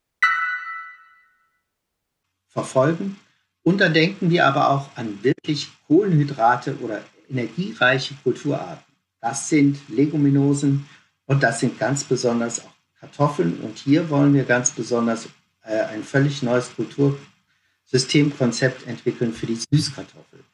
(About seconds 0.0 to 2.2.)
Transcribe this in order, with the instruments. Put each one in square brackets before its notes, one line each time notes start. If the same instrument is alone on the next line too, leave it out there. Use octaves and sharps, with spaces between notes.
[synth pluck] E6 F#6 A#6 B6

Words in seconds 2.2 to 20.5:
verfolgen. Und dann denken wir aber auch an wirklich Kohlenhydrate oder energiereiche Kulturarten. Das sind Leguminosen und das sind ganz besonders auch Kartoffeln. Und hier wollen wir ganz besonders ein völlig neues Kultursystemkonzept entwickeln für die Süßkartoffel.